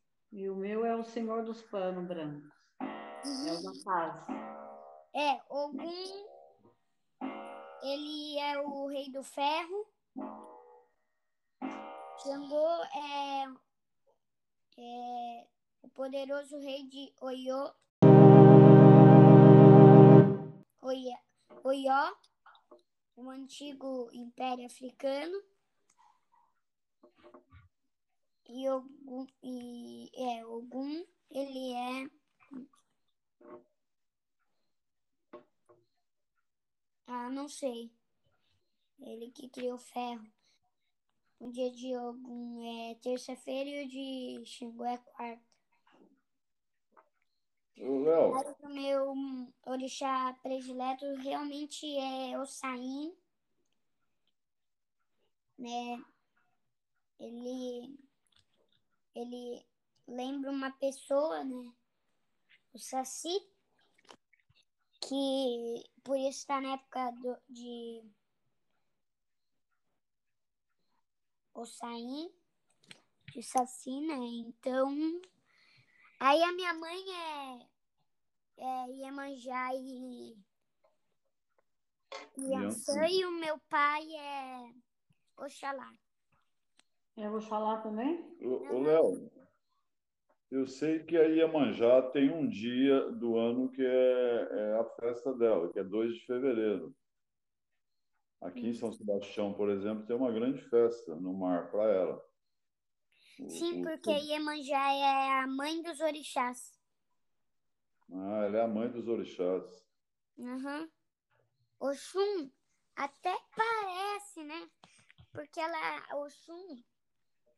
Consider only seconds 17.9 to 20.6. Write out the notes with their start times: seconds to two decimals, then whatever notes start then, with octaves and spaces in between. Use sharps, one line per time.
18.03 C3 D#3 G3